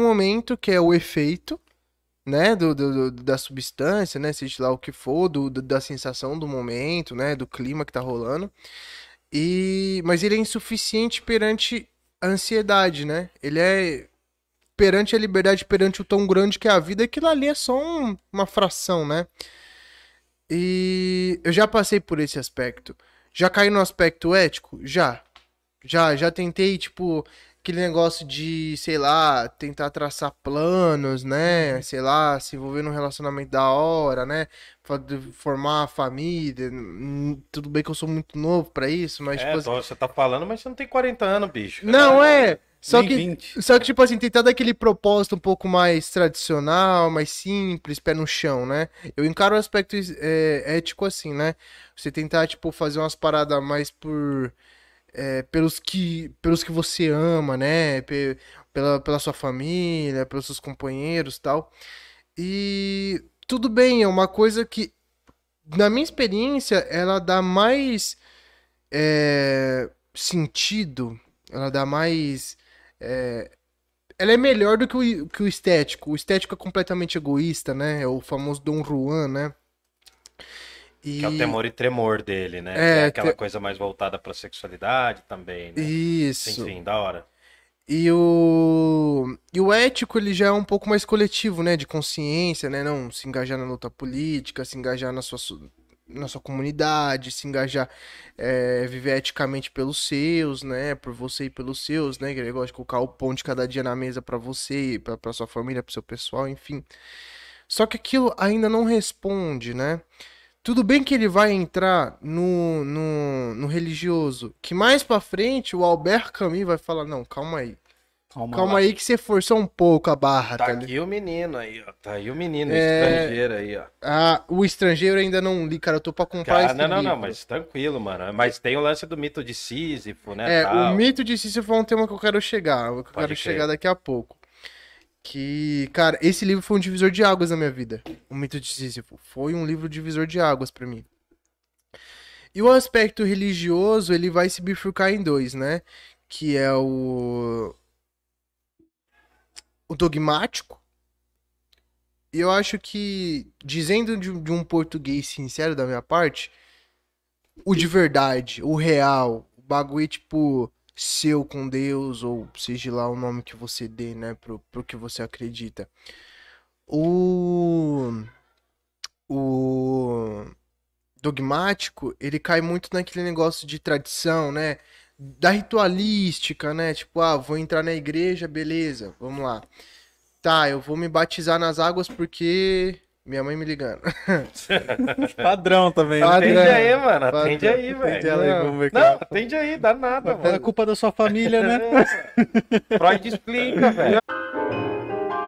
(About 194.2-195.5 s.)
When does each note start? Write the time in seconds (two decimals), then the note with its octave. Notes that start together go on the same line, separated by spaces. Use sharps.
194.28 C5 D#6 E6 F#6 G6
194.53 C4 D4 D#4 G#4 A4 B4
194.69 D#1 G#2 C#4 F4 D#7 F#7
194.84 G#4
195.09 G#3 D#4 G4
195.29 F5 G#5 C6 D6 G6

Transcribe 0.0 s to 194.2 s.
momento, que é o efeito, né? Do, do- do- da substância, né? Seja lá o que for, do, do- da sensação do momento, né? Do clima que tá rolando. E, mas ele é insuficiente perante a ansiedade, né? Ele é perante a liberdade, perante o tão grande que é a vida, aquilo ali é só um- uma fração, né? E eu já passei por esse aspecto. Já caí no aspecto ético? Já. Já, já tentei, tipo, aquele negócio de, sei lá, tentar traçar planos, né? Sei lá, se envolver num relacionamento da hora, né? Formar uma família. Tudo bem que eu sou muito novo pra isso, mas, É, tipo assim. você tá falando, mas você não tem 40 anos, bicho. Não, é. Só Nem que, 20. só que, tipo assim, tentar dar aquele propósito um pouco mais tradicional, mais simples, pé no chão, né? Eu encaro o aspecto é, ético assim, né? Você tentar, tipo, fazer umas paradas mais por. É, pelos, que, pelos que você ama, né? Pe- pela, pela sua família, pelos seus companheiros tal. E tudo bem, é uma coisa que, na minha experiência, ela dá mais é, sentido, ela dá mais. é, ela é melhor do que o, que o estético. O estético é completamente egoísta, né? É o famoso Dom Juan, né? E... Que é o temor e tremor dele, né? É, é aquela te- coisa mais voltada pra sexualidade também, né? Isso. Enfim, da hora. E o, e o ético, ele já é um pouco mais coletivo, né? De consciência, né? Não se engajar na luta política, se engajar na sua, su- na sua comunidade, se engajar, é, viver eticamente pelos seus, né? Por você e pelos seus, né? Que ele gosta de colocar o pão de cada dia na mesa pra você, pra sua família, pro seu pessoal, enfim. Só que aquilo ainda não responde, né? Tudo bem que ele vai entrar no, no, no religioso, que mais pra frente o Albert Camus vai falar, não, calma aí. Calma, Calma aí que você forçou um pouco a barra, Tá tá aqui o menino aí, ó. Tá aí o menino, É. estrangeiro aí, ó. Ah, o estrangeiro eu ainda não li, cara, eu tô pra comprar Cara, esse não, não, não, livro. mas tranquilo, mano. Mas tem o lance do mito de Sísifo, né? É, tal. o mito de Sísifo é um tema que eu quero chegar, que eu Pode quero crer. chegar daqui a pouco. Que, cara, esse livro foi um divisor de águas na minha vida. O mito de Sísifo foi um livro divisor de águas pra mim. E o aspecto religioso, ele vai se bifurcar em dois, né? Que é o o dogmático. E eu acho que, dizendo de, de um português sincero da minha parte, o de verdade, o real, o bagulho tipo seu com Deus, ou seja lá o nome que você dê, né, pro, pro que você acredita. O. O. Dogmático, ele cai muito naquele negócio de tradição, né? Da ritualística, né? Tipo, ah, vou entrar na igreja, beleza, vamos lá. Tá, eu vou me batizar nas águas porque Minha mãe me ligando. Padrão também. Padrão. Atende Padrão. aí, mano. Atende Padrão. aí, Atende ela velho. Não, ela- atende aí, dá nada, É mano. culpa da sua família, né? Freud explica, velho.